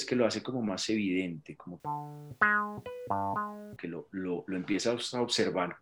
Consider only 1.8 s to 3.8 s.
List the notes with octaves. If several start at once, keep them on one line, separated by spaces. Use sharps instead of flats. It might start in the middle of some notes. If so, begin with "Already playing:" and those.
D3
G#3
B4
G2
G#3